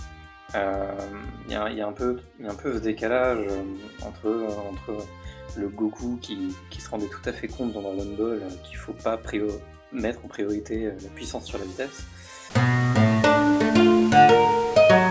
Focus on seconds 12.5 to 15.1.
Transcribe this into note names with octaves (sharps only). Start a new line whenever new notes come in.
B2
A2
D4
A3
F4
D3
A#4
D#5
F#3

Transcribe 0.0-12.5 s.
Il y, a, un peu, y a un peu ce décalage entre, entre le Goku qui, qui se rendait tout à fait compte dans Dragon Ball qu'il faut pas mettre en priorité la puissance sur la vitesse.